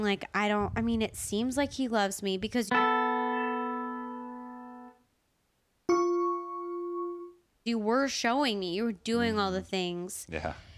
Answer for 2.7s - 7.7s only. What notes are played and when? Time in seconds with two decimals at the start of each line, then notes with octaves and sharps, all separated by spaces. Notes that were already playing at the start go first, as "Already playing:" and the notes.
2.71 B3 A4
5.89 F4 C#6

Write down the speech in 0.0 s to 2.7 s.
like I don't I mean it seems like he loves me because